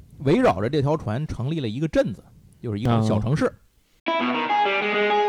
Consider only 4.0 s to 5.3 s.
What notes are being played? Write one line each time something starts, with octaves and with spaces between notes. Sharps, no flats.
E4
B2
D#3
G#4
G3
G#3
G#3
G#4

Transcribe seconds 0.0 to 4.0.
围绕着这条船成立了一个镇子，就是一个小城市，